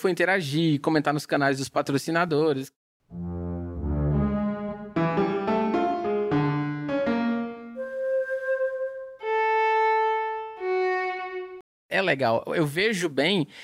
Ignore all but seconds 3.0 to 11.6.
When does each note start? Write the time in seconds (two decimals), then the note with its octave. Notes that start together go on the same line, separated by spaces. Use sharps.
3.12 F2
3.80 D2
4.15 G#3
4.96 E3
5.17 G3
5.47 A3
5.74 F4
6.04 G#3
6.31 D3
6.89 C#4
7.06 A#3
7.76 C5
9.23 A4
10.60 F#4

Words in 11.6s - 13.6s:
é legal. Eu vejo bem